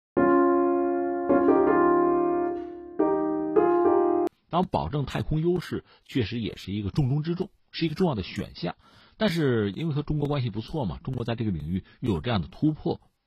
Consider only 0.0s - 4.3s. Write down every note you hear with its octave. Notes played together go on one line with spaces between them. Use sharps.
C#4 F4
C#4 F4
D#4 G4
F4 G#4
D#4 G4
F4 G#4
D#4 G4